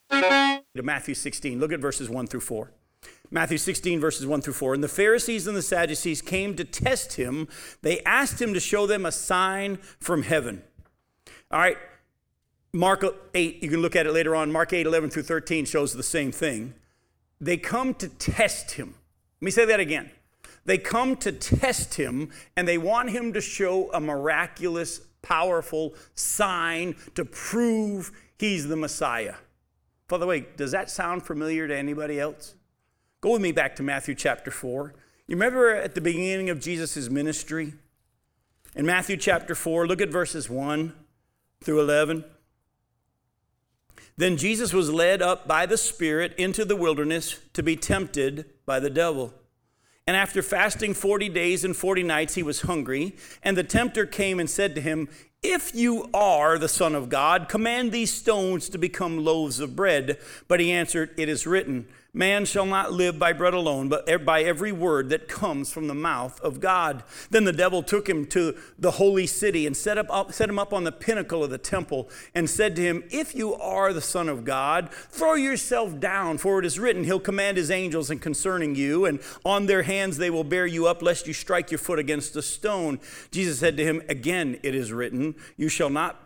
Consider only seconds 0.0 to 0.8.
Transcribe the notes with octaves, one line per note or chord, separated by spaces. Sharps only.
C#4
F#3
C#4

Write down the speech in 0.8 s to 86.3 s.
to Matthew 16. Look at verses 1 through 4. Matthew 16, verses 1 through 4. And the Pharisees and the Sadducees came to test him. They asked him to show them a sign from heaven. All right, Mark 8, you can look at it later on. Mark 8, 11 through 13 shows the same thing. They come to test him. Let me say that again. They come to test him and they want him to show a miraculous, powerful sign to prove he's the Messiah. By the way, does that sound familiar to anybody else? Go with me back to Matthew chapter 4. You remember at the beginning of Jesus' ministry? In Matthew chapter 4, look at verses 1 through 11. Then Jesus was led up by the Spirit into the wilderness to be tempted by the devil. And after fasting 40 days and 40 nights, he was hungry. And the tempter came and said to him, If you are the Son of God, command these stones to become loaves of bread. But he answered, It is written, Man shall not live by bread alone, but by every word that comes from the mouth of God. Then the devil took him to the holy city and set, up, set him up on the pinnacle of the temple and said to him, If you are the Son of God, throw yourself down, for it is written, He'll command His angels and concerning you, and on their hands they will bear you up, lest you strike your foot against a stone. Jesus said to him, Again it is written, You shall not